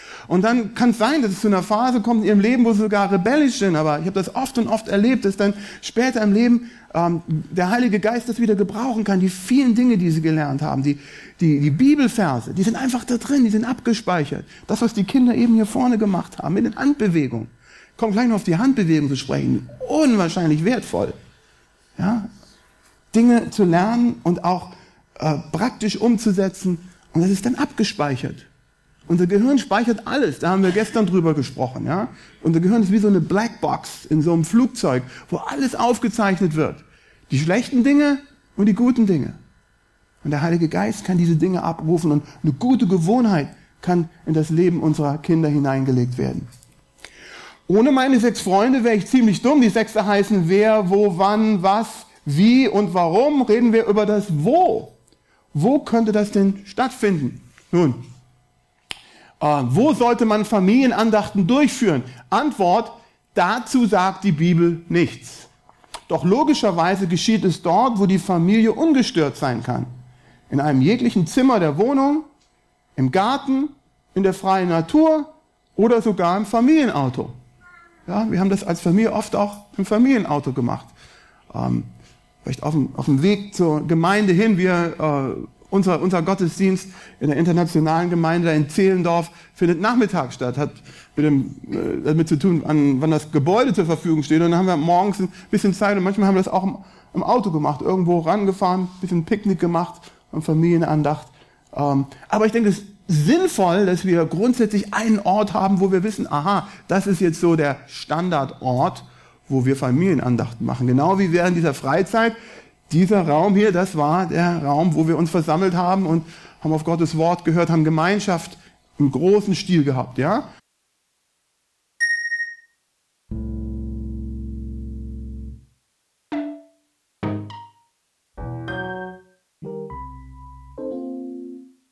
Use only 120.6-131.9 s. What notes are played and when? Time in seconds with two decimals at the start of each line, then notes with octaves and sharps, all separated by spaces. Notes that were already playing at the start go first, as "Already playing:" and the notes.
122.00 A#6
123.31 C2 A2
126.32 D4 E5
127.23 G#2 C3 D#3 G#3 D#4
127.50 A#5
128.38 E2 B2 E4
128.68 F#3 G6
129.62 D#3 G3 G4 A#4
129.90 B1 C3 B5
130.78 C4 D#4 A4 C5
130.90 A#3 C4 F4